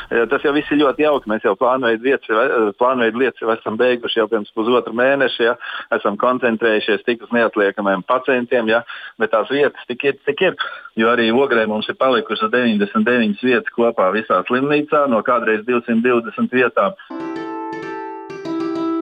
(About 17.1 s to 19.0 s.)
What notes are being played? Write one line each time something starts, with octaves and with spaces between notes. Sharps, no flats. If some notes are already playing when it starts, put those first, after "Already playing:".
Already playing: C4 D4 E4
G4
A4
A4
G4
G4
E4
G4
E4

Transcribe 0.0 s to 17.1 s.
jā, tas jau viss ir ļoti jauki. Mēs jau plānveidu lietas, plānveidu lietas jau esam beiguši jau pirms pusotra mēneša. Jā. Esam koncentrējušies tik uz neatliekamiem pacientiem, jā. bet tās vietas tik ir, tik ir. Jo arī Ogrē mums ir palikušas 99 vietas kopā visā slimnīcā no kādreiz 220 vietām.